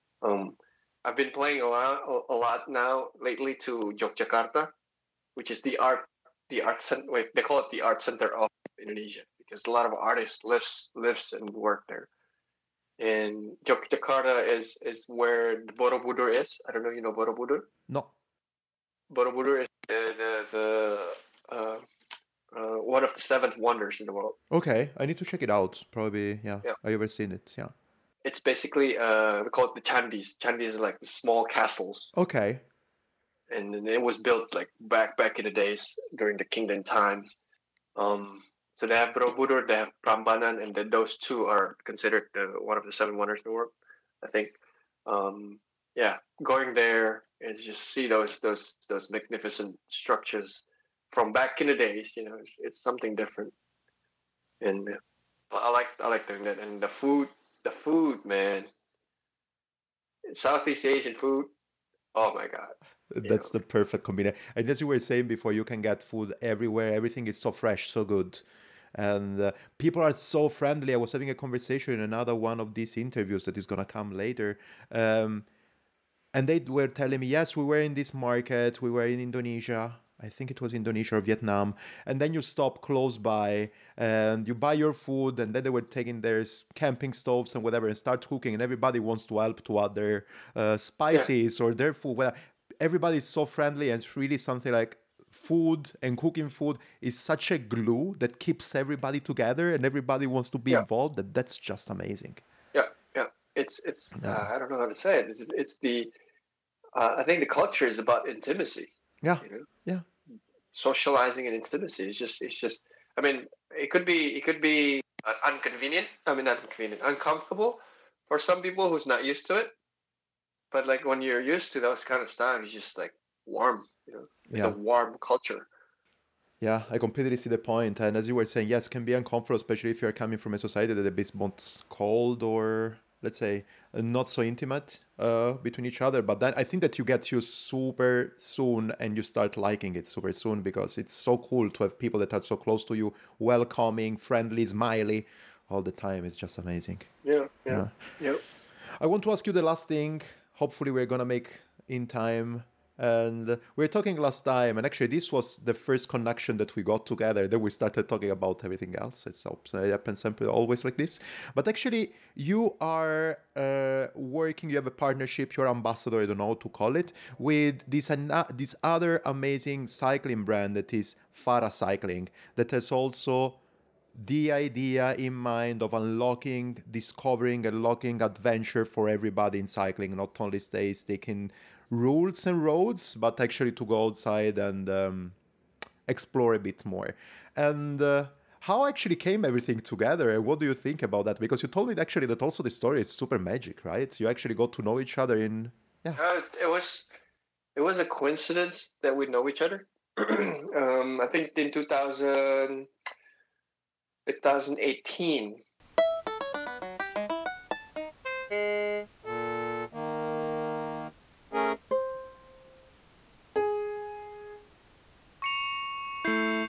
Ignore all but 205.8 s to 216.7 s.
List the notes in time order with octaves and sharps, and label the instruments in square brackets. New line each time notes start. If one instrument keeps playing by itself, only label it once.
[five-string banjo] E5
A4
C#5
D4
B3
F#3
G4
G#3
E4
F#5
A5
D#4
[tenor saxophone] C5
G#3
[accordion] A#2 A4
D#3 A#3
A3 C#4 G#4 A#4
[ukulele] C5
[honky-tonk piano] G#4
[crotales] C#6 C#7 F7
[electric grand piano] A3 E4 [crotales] G6 C7